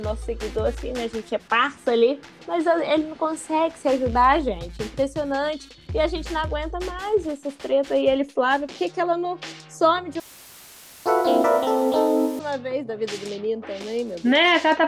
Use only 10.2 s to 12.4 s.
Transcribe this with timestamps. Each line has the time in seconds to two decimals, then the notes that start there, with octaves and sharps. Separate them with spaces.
11.06 F4 F#4 A4 B4 E5 F#5
11.24 A#3 C4 D4 E4 F4
11.44 A#4 B4 D5 E5
11.63 C4 A4
11.92 C4 D#4 A4